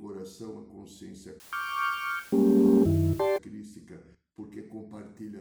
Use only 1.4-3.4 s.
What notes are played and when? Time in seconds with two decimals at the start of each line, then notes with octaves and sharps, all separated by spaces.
1.53 C#6 D6 F6 G6
2.32 G3 G#3 A#3 C#4 G4
2.85 F#2 D#3 E4
3.19 G4 D5 G5 A5 C6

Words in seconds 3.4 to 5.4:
crística, porque compartilha